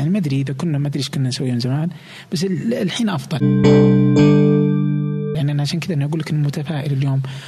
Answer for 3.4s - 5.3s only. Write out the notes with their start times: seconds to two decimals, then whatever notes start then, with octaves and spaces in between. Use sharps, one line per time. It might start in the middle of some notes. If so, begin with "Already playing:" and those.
Already playing: C3 G3 D4 A4
3.64 C3 G3 D4 A4
4.16 D3 G3 D4 A4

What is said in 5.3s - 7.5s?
يعني أنا عشان كذا أنا أقول لك انه متفائل اليوم